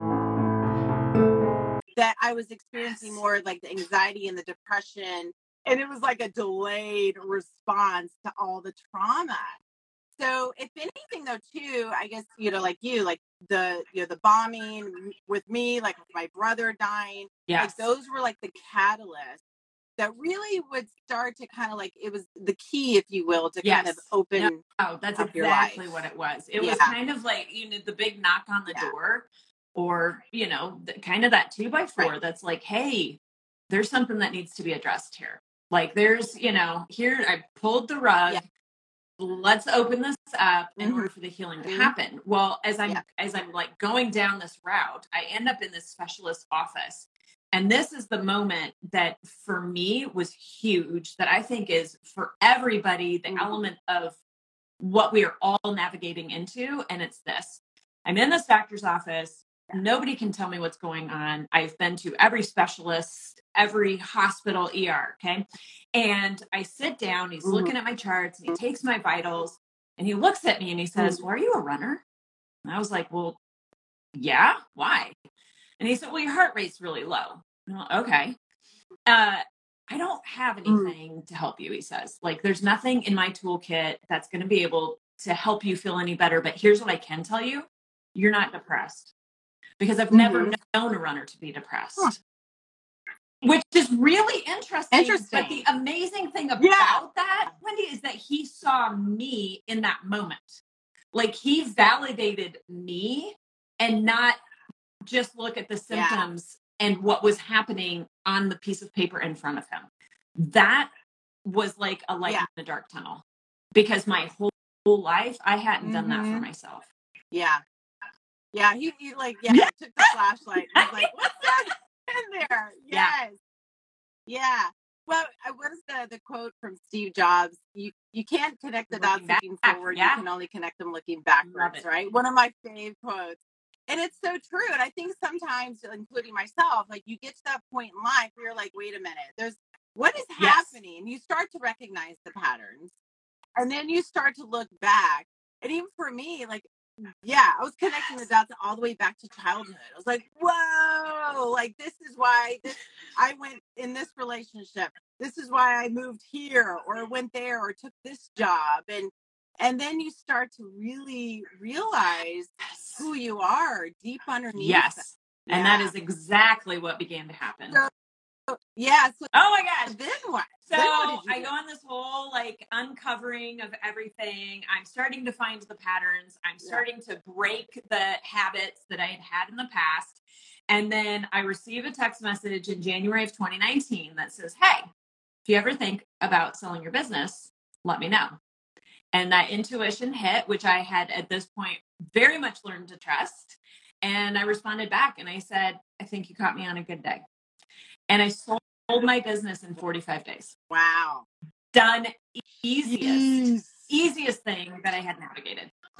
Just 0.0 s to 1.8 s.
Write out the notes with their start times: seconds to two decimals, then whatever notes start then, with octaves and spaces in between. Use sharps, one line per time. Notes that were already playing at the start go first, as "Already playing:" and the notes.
Already playing: A2 E3
0.10 A1
0.37 A2
0.63 C2
0.89 C2
1.15 C3 A3
1.41 G#3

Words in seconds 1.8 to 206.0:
that I was experiencing more like the anxiety and the depression. And it was like a delayed response to all the trauma. So if anything though, too, I guess, you know, like you, like the you know, the bombing with me, like with my brother dying, Yes. like those were like the catalyst that really would start to kind of like it was the key, if you will, to kind of Yes. open Oh, that's exactly what it was. It was kind of like you know the big knock on the Yeah. door, or you know, the, kind of that two by four. Right. That's like, hey, there's something that needs to be addressed here. Like, there's you know, here I pulled the rug. Yeah. Let's open this up in Mhm. order for the healing to Mhm. happen. Well, as I'm Yeah. as I'm like going down this route, I end up in this specialist office. And this is the moment that for me was huge, that I think is for everybody the Mhm. element of what we are all navigating into. And it's this I'm in this doctor's office. Nobody can tell me what's going on. I've been to every specialist, every hospital, ER. Okay. And I sit down, he's Mhm. looking at my charts, and he takes my vitals, and he looks at me and he says, Well, are you a runner? And I was like, Well, yeah, why? And he said, Well, your heart rate's really low. Well, okay. Uh, I don't have Mm. anything to help you, he says. Like, there's nothing in my toolkit that's going to be able to help you feel any better. But here's what I can tell you you're not depressed. Because I've never mm-hmm. known a runner to be depressed. Huh. Which is really interesting. Interesting. But the amazing thing about yeah. that, Wendy, is that he saw me in that moment. Like he validated me and not just look at the symptoms yeah. and what was happening on the piece of paper in front of him. That was like a light yeah. in the dark tunnel because my whole, whole life I hadn't mm-hmm. done that for mm-hmm. myself. Yeah. Yeah. He, he like, yeah, he took the flashlight and was like, what's that in there? Yes. Yeah. yeah. Well, uh, what is the the quote from Steve Jobs? You you can't connect the looking dots looking forward. Yeah. You can only connect them looking backwards. Right. One of my fave quotes. And it's so true. And I think sometimes, including myself, like you get to that point in life where you're like, wait a minute, there's what is yes. happening? And you start to recognize the patterns. And then you start to look back. And even for me, like, yeah, I was connecting the dots all the way back to childhood. I was like, whoa, like this is why this I went in this relationship. This is why I moved here or went there or took this job. And and then you start to really realize who you are deep underneath. Yes. And that is exactly what began to happen. So, Oh, yeah. So oh my gosh. Then what? So then what I go on this whole like uncovering of everything. I'm starting to find the patterns. I'm starting yeah. to break the habits that I had had in the past. And then I receive a text message in January of 2019 that says, Hey, if you ever think about selling your business, let me know. And that intuition hit, which I had at this point very much learned to trust. And I responded back and I said, I think you caught me on a good day. And I sold my business in 45 days. Wow. Done easiest, easiest thing that I had navigated.